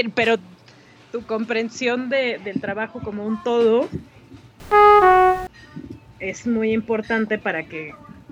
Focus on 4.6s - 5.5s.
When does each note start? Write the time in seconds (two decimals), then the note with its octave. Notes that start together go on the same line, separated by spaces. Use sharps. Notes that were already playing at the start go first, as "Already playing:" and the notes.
4.72 G#4
5.02 F#4